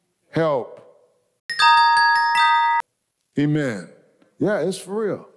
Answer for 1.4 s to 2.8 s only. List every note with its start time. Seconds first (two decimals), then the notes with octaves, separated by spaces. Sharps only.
1.50 A#6
1.59 A#5 D#6 G6 G#6
1.77 G#6
1.97 G#6
2.16 A#6
2.35 A#5 D#6 G6 B6